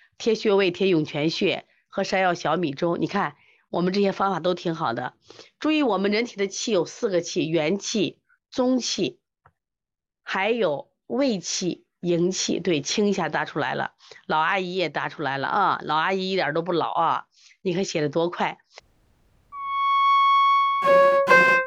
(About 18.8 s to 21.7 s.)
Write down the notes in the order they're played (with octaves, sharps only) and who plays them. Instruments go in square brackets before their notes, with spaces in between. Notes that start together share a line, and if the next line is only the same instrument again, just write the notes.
[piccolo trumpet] C#6
[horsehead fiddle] C#5
C5